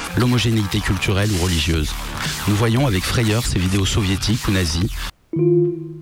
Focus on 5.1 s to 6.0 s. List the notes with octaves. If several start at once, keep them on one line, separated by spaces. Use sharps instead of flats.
D#3 E4 F4